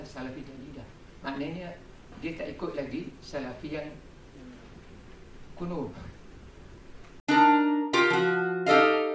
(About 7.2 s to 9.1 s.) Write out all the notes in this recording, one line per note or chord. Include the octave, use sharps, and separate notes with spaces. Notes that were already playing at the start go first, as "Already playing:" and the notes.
D4 D#4 A#4
F4 G4 A#4 G5
F3 F#4
D#4 G4 A4 D#5 F5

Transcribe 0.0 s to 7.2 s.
Salafi jadi dah Maknanya Dia tak ikut lagi Salafi yang Kuno.